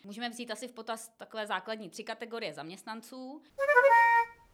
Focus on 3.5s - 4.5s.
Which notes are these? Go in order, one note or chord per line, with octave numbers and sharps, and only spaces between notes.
C#5
D5
B4
C#5
A#4